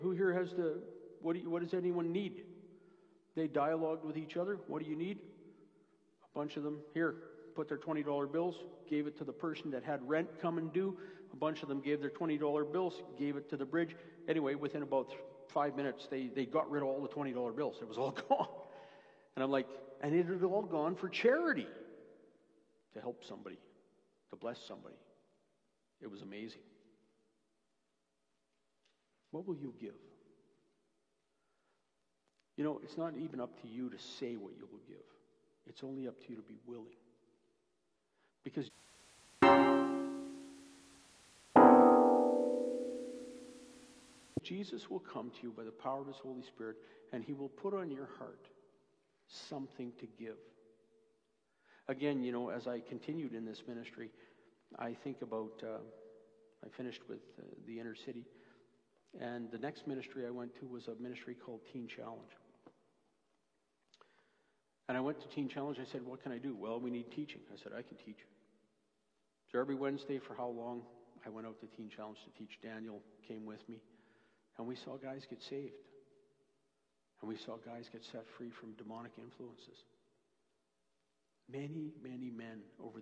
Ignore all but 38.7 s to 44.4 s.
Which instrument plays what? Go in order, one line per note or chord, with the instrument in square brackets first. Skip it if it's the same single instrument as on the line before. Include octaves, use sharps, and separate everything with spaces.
[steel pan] C#4 F4 G4 A#5 C6 E6
[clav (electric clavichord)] B3 C4 D4 E4 G#4 A#4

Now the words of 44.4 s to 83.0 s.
Jesus will come to you by the power of his Holy Spirit and he will put on your heart something to give. Again, you know, as I continued in this ministry, I think about, uh, I finished with uh, the inner city, and the next ministry I went to was a ministry called Teen Challenge. And I went to Teen Challenge. I said, What can I do? Well, we need teaching. I said, I can teach. So every Wednesday for how long? I went out to Teen Challenge to teach. Daniel came with me. And we saw guys get saved. And we saw guys get set free from demonic influences. Many, many men over